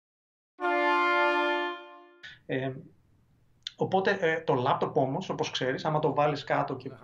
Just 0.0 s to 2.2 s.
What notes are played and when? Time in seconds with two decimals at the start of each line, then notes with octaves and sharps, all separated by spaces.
0.61 D4 F4